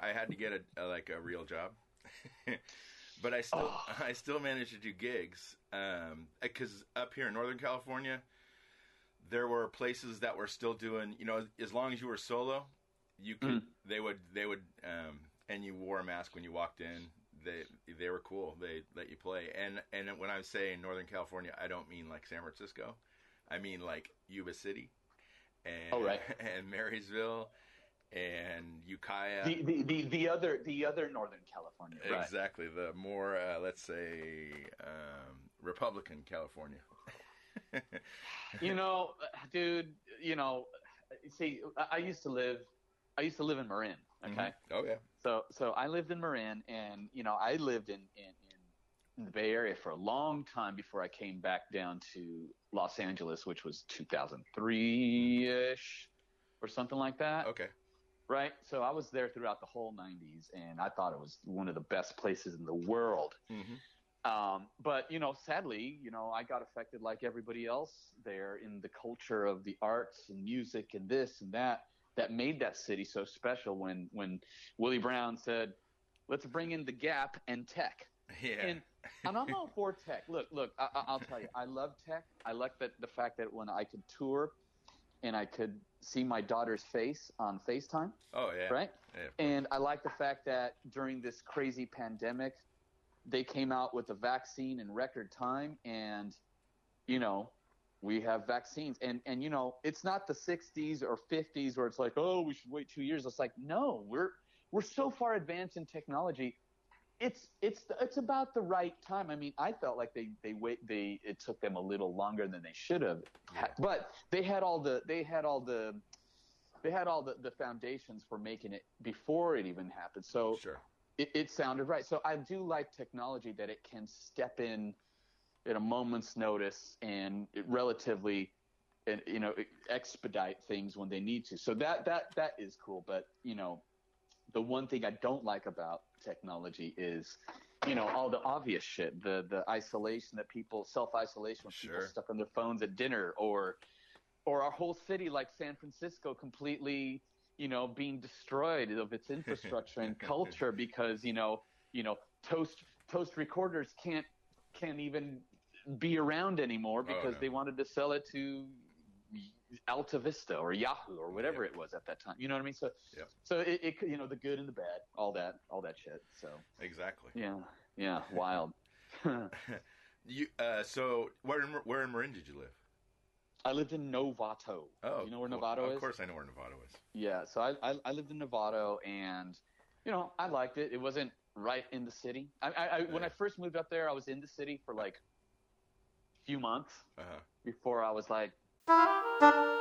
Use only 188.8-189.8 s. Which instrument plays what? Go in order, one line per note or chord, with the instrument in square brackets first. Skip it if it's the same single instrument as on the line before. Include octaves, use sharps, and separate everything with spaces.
[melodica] E4
[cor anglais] F4
G4
A#4
[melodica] D4 [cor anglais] A#4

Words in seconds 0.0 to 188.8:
I had to get a, a like a real job, but I still I still managed to do gigs. Um, because up here in Northern California, there were places that were still doing. You know, as long as you were solo, you could. They would. They would. Um, and you wore a mask when you walked in. They they were cool. They let you play. And and when I say Northern California, I don't mean like San Francisco. I mean like Yuba City and Oh, right. and Marysville and Ukiah. The, the, the, the other the other Northern California. Right. Exactly. The more, uh, let's say, um, Republican California. you know, dude. You know, see, I used to live. I used to live in Marin. Okay. Mm-hmm. Oh yeah. So so I lived in Marin, and you know, I lived in in, in the Bay Area for a long time before I came back down to Los Angeles, which was 2003 ish or something like that. Okay. Right. So I was there throughout the whole 90s, and I thought it was one of the best places in the world. Mm-hmm. Um, but you know, sadly, you know, I got affected like everybody else there in the culture of the arts and music and this and that that made that city so special. When when Willie Brown said, "Let's bring in the Gap and tech," Yeah. and, and I'm all for tech. Look, look, I, I'll tell you, I love tech. I like that the fact that when I could tour and I could see my daughter's face on FaceTime, oh yeah. right? Yeah. And I like the fact that during this crazy pandemic, they came out with a vaccine in record time, and you know, we have vaccines, and and you know, it's not the 60s or 50s where it's like, oh, we should wait two years. It's like, no, we're we're so far advanced in technology. It's it's it's about the right time. I mean, I felt like they they wait they it took them a little longer than they should have, Yeah. but they had all the they had all the they had all the, the foundations for making it before it even happened. So Sure. It, it sounded right. So I do like technology that it can step in at a moment's notice and relatively, and you know, expedite things when they need to. So that that that is cool. But you know, the one thing I don't like about technology is, you know, all the obvious shit, the the isolation that people self isolation when Sure. people stuck on their phones at dinner, or or our whole city like San Francisco completely, you know, being destroyed of its infrastructure and culture because you know, you know, toast toast recorders can't can't even be around anymore because no. they wanted to sell it to Alta Vista or Yahoo or whatever Yep. it was at that time. You know what I mean? So, Yep. so it, it, you know, the good and the bad, all that, all that shit. So, Exactly. yeah, yeah, wild. You. Uh. So where in where in Marin did you live? I lived in Novato. Oh. you know where. Novato Of is? Of course, I know where Novato is. Yeah, so I, I I lived in Novato, and you know I liked it. It wasn't right in the city. I, I, I when I first moved up there, I was in the city for like a few months Uh huh. before I was like,